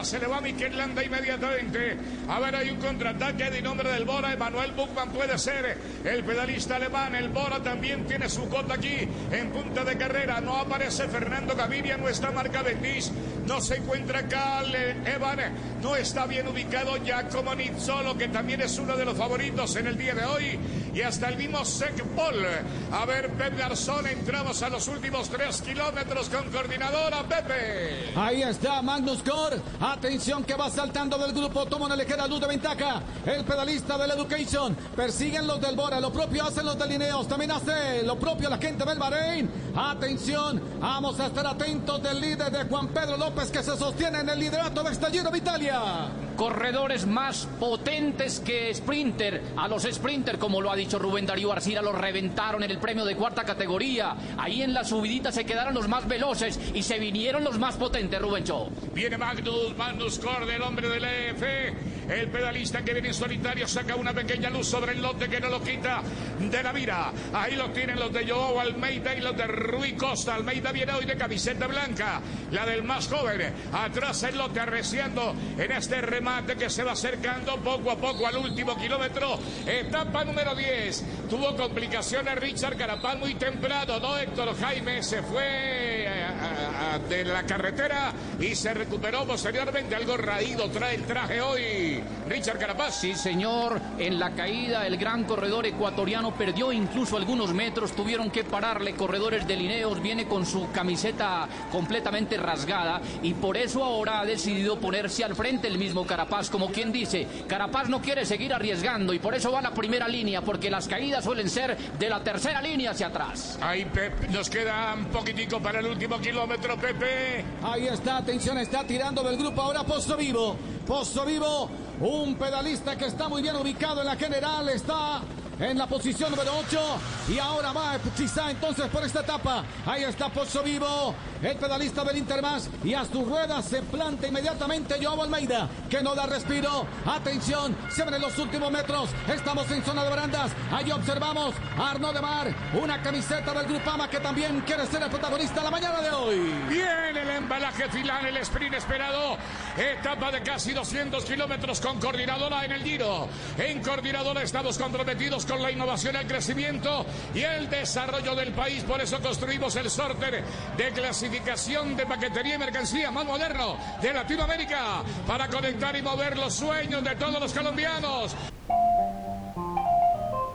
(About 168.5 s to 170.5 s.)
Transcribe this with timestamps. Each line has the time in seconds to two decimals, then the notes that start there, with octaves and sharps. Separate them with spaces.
168.69 A2 F5
168.98 G3
169.27 G2
169.56 F3
169.77 G5
169.85 C2 F5
170.02 F5
170.14 A#2 G3 D#5
170.33 C5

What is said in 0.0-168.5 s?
Se le va a Mikel Landa inmediatamente. A ver, hay un contraataque de nombre del Bora. Emanuel Buchmann puede ser el pedalista alemán. El Bora también tiene su cota aquí en punta de carrera. No aparece Fernando Gaviria. No está Marca Bendis. No se encuentra Cal Evan. No está bien ubicado Giacomo Nizzolo, que también es uno de los favoritos en el día de hoy. Y hasta el mismo Sec Paul. A ver, Pep Garzón. Entramos a los últimos tres kilómetros con coordinadora Pepe. Ahí está Magnus Kor. Atención que va saltando del grupo. Toma una ligera luz de ventaja. El pedalista del Education. Persiguen los del Bora. Lo propio hacen los del Lineos. También hace lo propio la gente del Bahrein. Atención. Vamos a estar atentos del líder de Juan Pedro López que se sostiene en el liderato de este Giro de Italia. Corredores más potentes que sprinter. A los sprinter, como lo ha dicho Rubén Darío Arcila, los reventaron en el premio de cuarta categoría. Ahí en la subidita se quedaron los más veloces y se vinieron los más potentes, Rubén Cho. Viene Magnus, Magnus Corde, el hombre del EF. El pedalista que viene en solitario saca una pequeña luz sobre el lote que no lo quita de la mira. Ahí lo tienen los de Joao Almeida y los de Rui Costa. Almeida viene hoy de camiseta blanca, la del más joven. Atrás el lote arreciando en este remate que se va acercando poco a poco al último kilómetro. Etapa número 10. Tuvo complicaciones Richard Carapaz muy temprano, ¿no? Héctor Jaime se fue a- de la carretera y se recuperó posteriormente. Algo raído trae el traje hoy. Richard Carapaz. Sí, señor. En la caída, el gran corredor ecuatoriano perdió incluso algunos metros. Tuvieron que pararle. Corredores de Lineos viene con su camiseta completamente rasgada y por eso ahora ha decidido ponerse al frente el mismo Carapaz. Como quien dice, Carapaz no quiere seguir arriesgando y por eso va a la primera línea, porque las caídas suelen ser de la tercera línea hacia atrás. Ahí Pep, nos queda un poquitico para el último kilómetro, Pepe. Ahí está, atención, está tirando del grupo ahora Pozo Vivo. Pozo Vivo, un pedalista que está muy bien ubicado en la general, está en la posición número 8 y ahora va quizá entonces por esta etapa. Ahí está Pozo Vivo, el pedalista del Intermas y a su rueda se planta inmediatamente Joao Almeida, que no da respiro. Atención, se ven en los últimos metros. Estamos en zona de barandas. Ahí observamos a Arnaud de Mar, una camiseta del Grupama que también quiere ser el protagonista la mañana de hoy. Viene el embalaje final, el sprint esperado. Etapa de casi 200 kilómetros con coordinadora en el Giro. En coordinadora estamos comprometidos con la innovación, el crecimiento y el desarrollo del país. Por eso construimos el sorter de clasificación de paquetería y mercancía más moderno de Latinoamérica para conectar y mover los sueños de todos los colombianos.